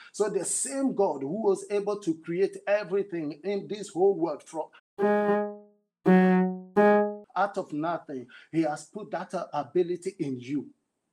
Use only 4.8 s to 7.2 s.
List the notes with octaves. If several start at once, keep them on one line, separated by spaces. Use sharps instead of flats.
G#3
F#3
G#3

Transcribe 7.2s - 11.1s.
out of nothing, He has put that ability in you.